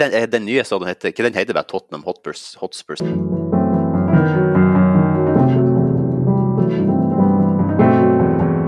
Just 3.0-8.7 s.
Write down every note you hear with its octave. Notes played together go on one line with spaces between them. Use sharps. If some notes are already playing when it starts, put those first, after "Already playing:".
Already playing: E3 F#3 A3
F#2
E3
F#2 A3 C4
E3
F#2
E4
D#3 B3 D#4
F#3
F#2
F#2
D#3
F#3
D#4
C3 A3 C4
F#3 A3
E2 F#3
E2 F#3
C3
G3
F#3
E3 F#3 A3
E4
G2 D#4
A3 C4
E3
C4
G2 G3 B3
E3
G2
D#4
B2 A3 C4
F#3
E2
E2